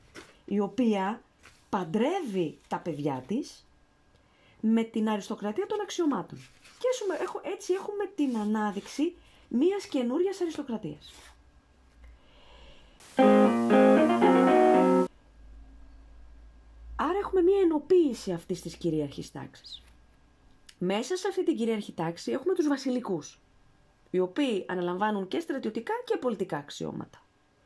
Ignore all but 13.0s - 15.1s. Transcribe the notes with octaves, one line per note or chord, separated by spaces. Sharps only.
G#3 C4
A#2
G#3 C4
A#2 D#4
F4
F#3 C4 F4 G#4
F#4 A#4
A#2 D#4 F#4
F#3 C4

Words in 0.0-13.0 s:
η οποία παντρεύει τα παιδιά της με την αριστοκρατία των αξιωμάτων. Και έτσι έχουμε την ανάδειξη μιας καινούρια αριστοκρατίας.